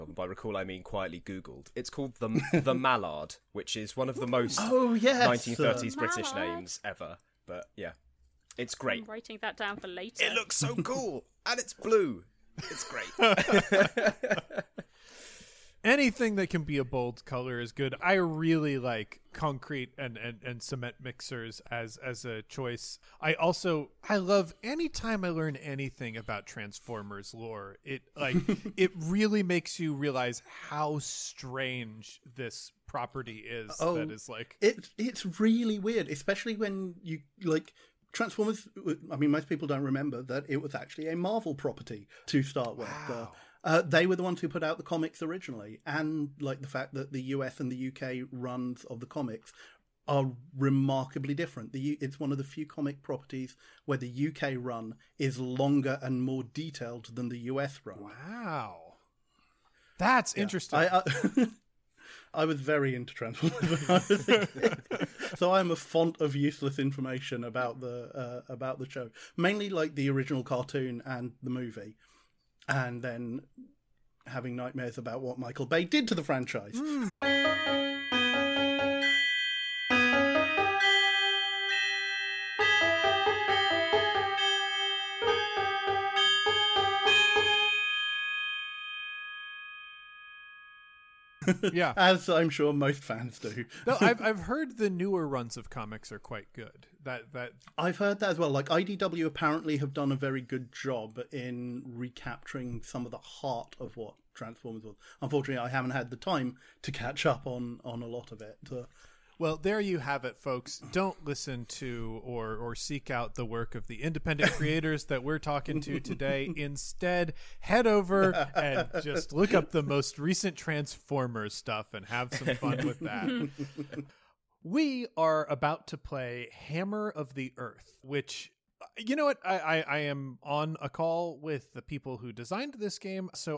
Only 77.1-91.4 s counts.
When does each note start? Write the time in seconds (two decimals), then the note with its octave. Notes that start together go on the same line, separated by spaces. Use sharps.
77.22 C#4 C#6 G#6 B6 G7
77.44 D#4
77.66 C#4
78.12 B3 G#6 D#7 G7
78.34 C#4
78.56 C#4
78.79 C#4
79.02 G6 B6 G7
79.90 B3 E6 G#6 D#7
80.13 C#4
80.35 D#4
80.57 G4
80.80 G6 B6 G7
81.69 G6 A#6 E7
82.59 G#4 D#6 G#6 B6 E7 G7
82.81 E4
83.04 G4
83.26 G#4
83.48 G4 E6 A#6 C#7 G7
83.70 E4
83.93 G#4
84.15 G4
84.37 G#6 C#7 E7 G7
85.22 A#4
85.27 G#4 D#6 G6 C#7
85.57 G4
85.87 G4
86.16 D#6 G#6 C#7 G7
86.46 G#4
86.76 G4
87.05 G#4 C#6 G#6 D#7 G7
87.36 G#4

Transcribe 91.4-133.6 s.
yeah. as I'm sure most fans do. No, I've I've heard the newer runs of comics are quite good. That that I've heard that as well. Like IDW apparently have done a very good job in recapturing some of the heart of what Transformers was. Unfortunately, I haven't had the time to catch up on on a lot of it. Uh, Well, there you have it, folks. Don't listen to or or seek out the work of the independent creators that we're talking to today. Instead, head over and just look up the most recent Transformers stuff and have some fun with that. we are about to play Hammer of the Earth, which you know what? I, I, I am on a call with the people who designed this game, so